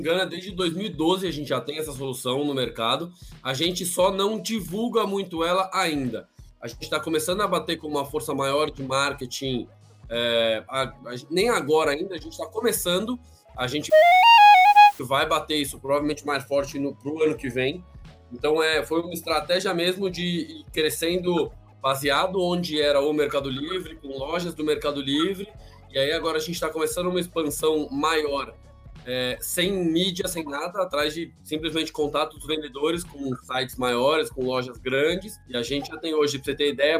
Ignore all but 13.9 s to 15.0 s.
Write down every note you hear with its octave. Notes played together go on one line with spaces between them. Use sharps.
D#5
F5
F#5
A#5
G#5
F#5
G#5
G#5